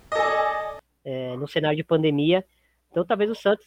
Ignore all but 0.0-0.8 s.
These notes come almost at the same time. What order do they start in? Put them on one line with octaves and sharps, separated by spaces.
D#5 A4 G#5 D5